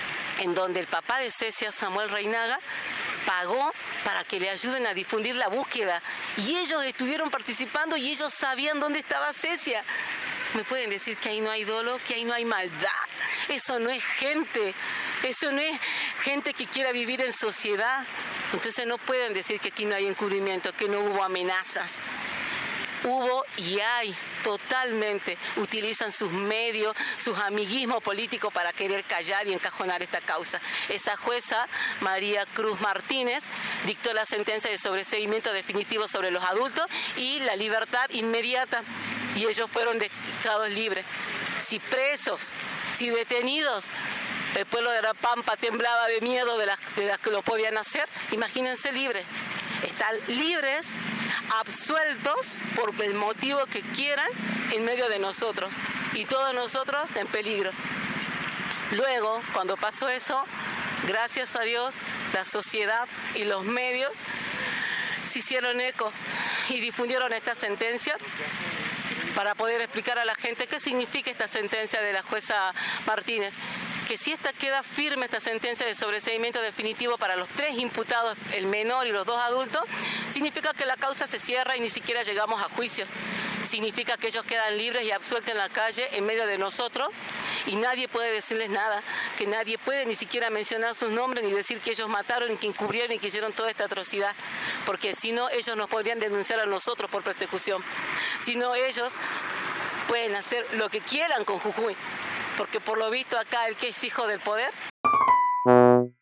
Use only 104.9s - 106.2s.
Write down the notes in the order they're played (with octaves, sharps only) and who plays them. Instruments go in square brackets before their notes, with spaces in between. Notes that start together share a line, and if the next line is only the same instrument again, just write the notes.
[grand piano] D6
C#6
C6
B5
[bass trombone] B2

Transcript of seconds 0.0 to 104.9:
en donde el papá de Cecia, Samuel Reinaga, pagó para que le ayuden a difundir la búsqueda. Y ellos estuvieron participando y ellos sabían dónde estaba Cecia. Me pueden decir que ahí no hay dolo, que ahí no hay maldad. Eso no es gente. Eso no es gente que quiera vivir en sociedad. Entonces no pueden decir que aquí no hay encubrimiento, que no hubo amenazas hubo y hay totalmente, utilizan sus medios, sus amiguismos políticos para querer callar y encajonar esta causa. Esa jueza, María Cruz Martínez, dictó la sentencia de sobreseimiento definitivo sobre los adultos y la libertad inmediata y ellos fueron dejados libres. Si presos, si detenidos, el pueblo de La Pampa temblaba de miedo de las, de las que lo podían hacer, imagínense libres. Están libres absueltos por el motivo que quieran en medio de nosotros y todos nosotros en peligro. Luego, cuando pasó eso, gracias a Dios, la sociedad y los medios se hicieron eco y difundieron esta sentencia para poder explicar a la gente qué significa esta sentencia de la jueza Martínez que si esta queda firme, esta sentencia de sobreseimiento definitivo para los tres imputados, el menor y los dos adultos, significa que la causa se cierra y ni siquiera llegamos a juicio. Significa que ellos quedan libres y absueltos en la calle en medio de nosotros y nadie puede decirles nada, que nadie puede ni siquiera mencionar sus nombres ni decir que ellos mataron que encubrieron y que hicieron toda esta atrocidad, porque si no ellos nos podrían denunciar a nosotros por persecución. Si no ellos pueden hacer lo que quieran con Jujuy porque por lo visto acá el que es hijo del poder